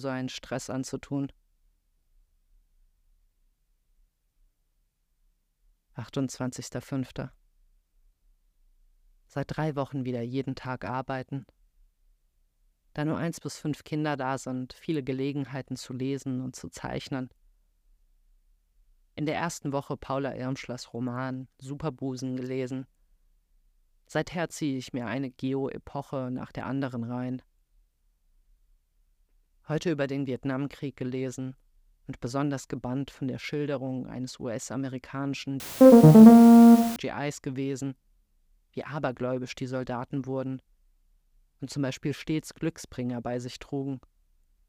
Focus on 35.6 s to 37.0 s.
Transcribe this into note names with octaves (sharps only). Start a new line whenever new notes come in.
C4
A#3
D#3
A3
A#3